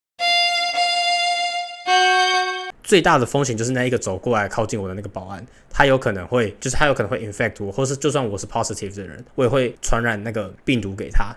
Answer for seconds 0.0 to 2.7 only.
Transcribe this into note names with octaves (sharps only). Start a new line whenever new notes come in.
F5
F5
F#4 G6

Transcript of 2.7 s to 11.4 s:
最大的风险就是那一个走过来靠近我的那个保安，他有可能会，就是他有可能会 infect 我，或是就算我是 positive 的人，我也会传染那个病毒给他。